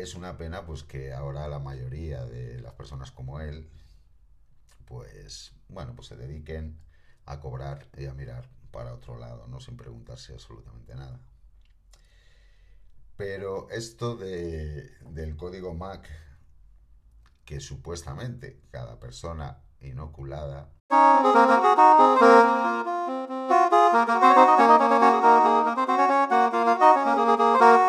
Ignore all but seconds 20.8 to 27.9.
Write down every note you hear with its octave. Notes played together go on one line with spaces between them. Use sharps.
C#4 D#4 C#5
C4
G#4
A#3 C4 A#4
A#3 A#4
F#4
G#4
D#4 F#4
C4 G#4
C5
A#3 C4 A#4
C4
F4
F4
C4
C4
F4 F#4
F4 G#4
A#3 A#4
A#3 A#4
F#4
C4 C5
C#5
C4 D#4 C5
D#4 D#5
A#3 C#4 C#5
D#4 D#5
A#3 C#4 C#5
C#4 C#5
C#4 F#4 C#5
G#4
A#3 D#4 A#4
A#3 G#4
A#3 A#4
C4 C5
C4 F#4 C5
C#4 C#5
C#4 C#5
A#3 F#4 F#5
A#3 F4 F5
F4 F5
F#4
D#4 D#5
C#4 C#5
A#3 A#4
A#3 G#4
G#4
A#3 G#4
C5
A#3 F#4 A#4